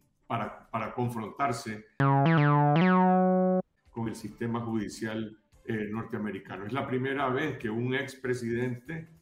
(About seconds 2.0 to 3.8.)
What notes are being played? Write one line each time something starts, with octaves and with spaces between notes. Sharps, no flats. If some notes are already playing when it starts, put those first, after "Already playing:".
Already playing: C#3
E3
D3
E3
F#3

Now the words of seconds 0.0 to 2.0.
para, para confrontarse